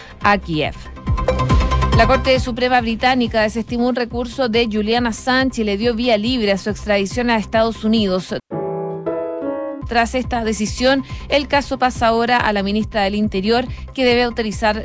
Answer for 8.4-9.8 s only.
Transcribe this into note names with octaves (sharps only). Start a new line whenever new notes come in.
E3 G3 A4 C#5
E4 G#4 A4 B4 E5
C#4 D#4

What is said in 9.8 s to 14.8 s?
Tras esta decisión, el caso pasa ahora a la ministra del Interior, que debe autorizar